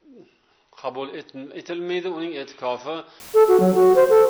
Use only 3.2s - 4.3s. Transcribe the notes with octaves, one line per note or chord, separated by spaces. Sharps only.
A4
F#4
F#3
F#4
C5
A4